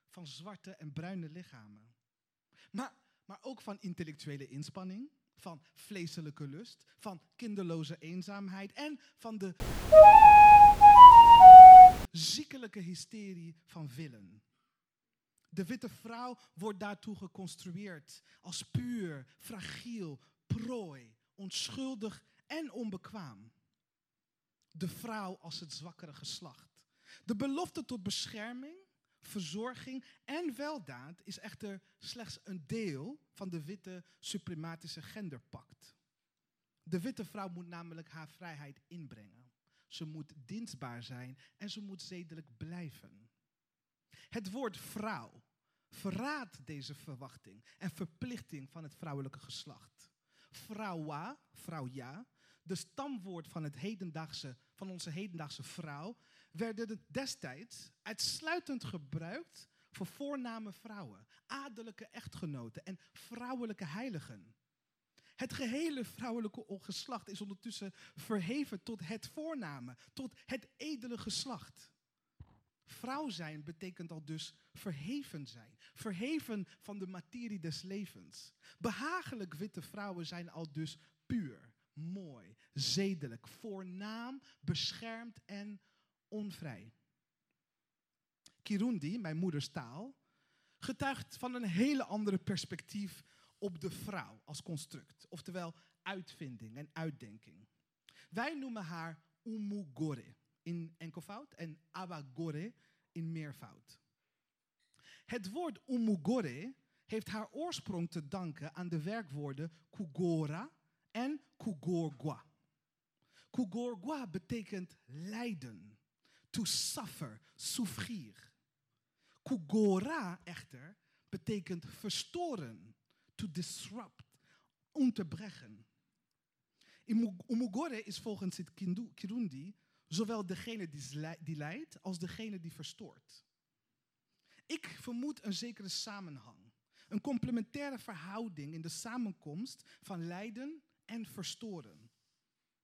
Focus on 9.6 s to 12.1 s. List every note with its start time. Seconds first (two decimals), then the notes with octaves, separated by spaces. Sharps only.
9.92 D#5
10.02 G#5
10.13 A5
10.22 G#5
10.81 G#5
10.95 B5
11.11 A#5
11.26 A#5
11.40 F#5